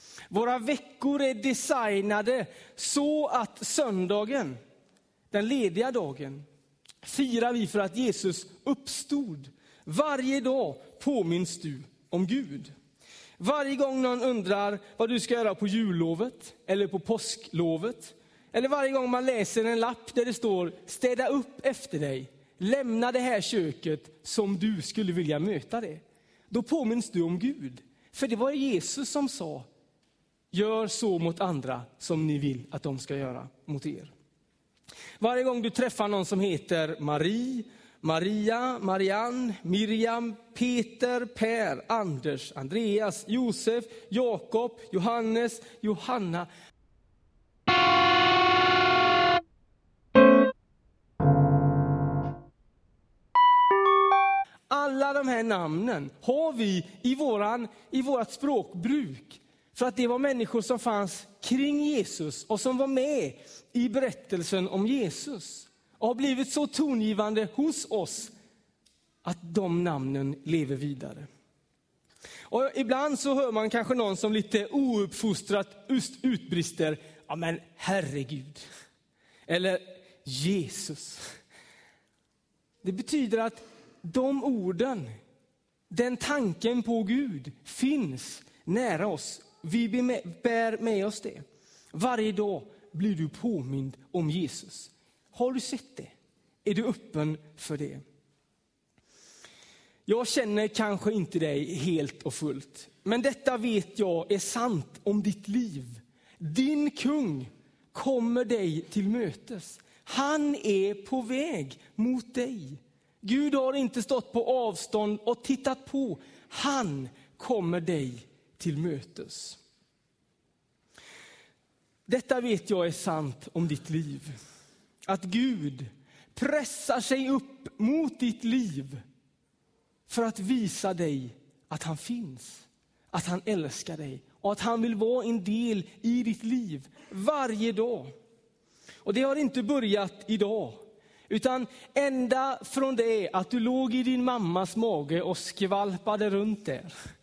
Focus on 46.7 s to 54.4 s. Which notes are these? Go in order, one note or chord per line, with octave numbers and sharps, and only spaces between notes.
F4 F#4
A3 B3 C#4 C5
G1 C#3
B5
G4
C#6
G5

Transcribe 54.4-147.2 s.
Alla de här namnen har vi i, våran, i vårt språkbruk. För att det var människor som fanns kring Jesus och som var med i berättelsen om Jesus. Och har blivit så tongivande hos oss att de namnen lever vidare. Och ibland så hör man kanske någon som lite ouppfostrat utbrister, ja men herregud. Eller Jesus. Det betyder att de orden, den tanken på Gud finns nära oss. Vi bär med oss det. Varje dag blir du påmind om Jesus. Har du sett det? Är du öppen för det? Jag känner kanske inte dig helt och fullt, men detta vet jag är sant om ditt liv. Din kung kommer dig till mötes. Han är på väg mot dig. Gud har inte stått på avstånd och tittat på. Han kommer dig till mötes. Detta vet jag är sant om ditt liv. Att Gud pressar sig upp mot ditt liv för att visa dig att han finns, att han älskar dig och att han vill vara en del i ditt liv varje dag. Och det har inte börjat idag, utan ända från det att du låg i din mammas mage och skvalpade runt där.